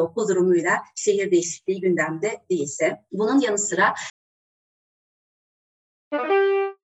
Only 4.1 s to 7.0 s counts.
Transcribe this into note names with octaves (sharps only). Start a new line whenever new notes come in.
D4
B3
D#4
G4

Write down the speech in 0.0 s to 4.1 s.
okul durumuyla şehir değişikliği gündemde değilse. Bunun yanı sıra